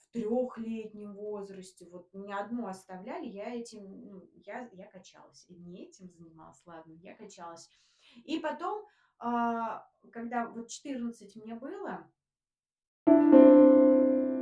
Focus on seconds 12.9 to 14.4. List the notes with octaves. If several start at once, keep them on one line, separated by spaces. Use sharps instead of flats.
D4 E4
C4 D4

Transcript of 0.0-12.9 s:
трехлетнем возрасте, вот меня одну оставляли, я этим, ну, я, я качалась. И не этим занималась, ладно, я качалась. И потом, а, когда вот 14 мне было,